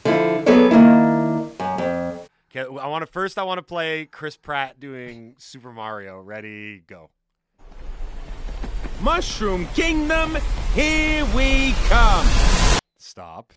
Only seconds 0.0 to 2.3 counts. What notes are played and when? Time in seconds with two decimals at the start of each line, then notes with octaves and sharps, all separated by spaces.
0.05 D3 F3 E4
0.46 F#3 B3 G#4 A4 C#5 D5
0.71 D#3 A#3 D4 E4
1.60 F#2
1.78 F2